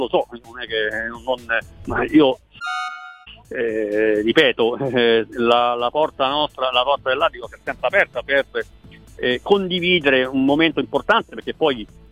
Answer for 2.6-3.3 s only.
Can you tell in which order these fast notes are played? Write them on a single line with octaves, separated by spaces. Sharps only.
F6 D#6 F#5